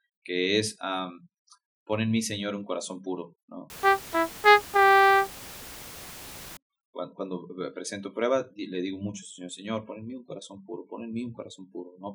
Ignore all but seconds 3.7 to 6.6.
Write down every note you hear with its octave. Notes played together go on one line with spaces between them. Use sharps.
G4
E4
G#4
G4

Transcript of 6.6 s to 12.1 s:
Cuando, presento pruebas, le digo mucho, Señor, Señor, pon en mí un corazón puro, pon en mí un corazón puro, ¿no?